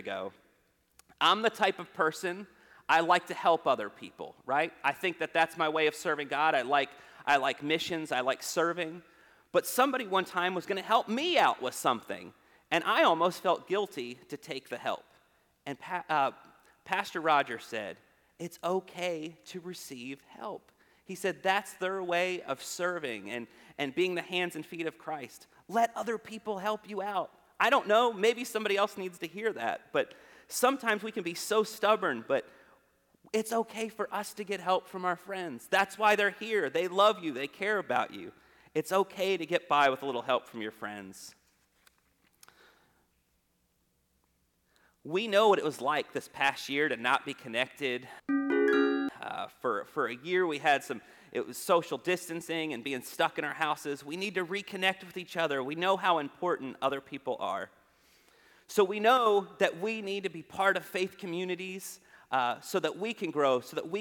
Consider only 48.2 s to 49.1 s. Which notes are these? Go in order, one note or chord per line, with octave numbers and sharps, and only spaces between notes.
C#4
F4 G#4
G#6
C#4 F6